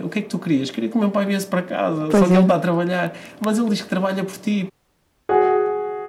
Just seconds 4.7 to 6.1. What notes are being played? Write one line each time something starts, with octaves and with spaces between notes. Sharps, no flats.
F#4 G#4